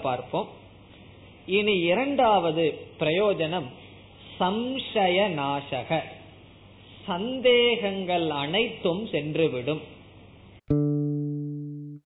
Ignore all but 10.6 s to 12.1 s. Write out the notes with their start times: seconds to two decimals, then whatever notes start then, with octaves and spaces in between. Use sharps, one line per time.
10.70 D3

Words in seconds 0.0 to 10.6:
பார்ப்போம். இனி இரண்டாவது பிரயோஜனம் சம்சய நாசக. சந்தேகங்கள் அனைத்தும் சென்றுவிடும்.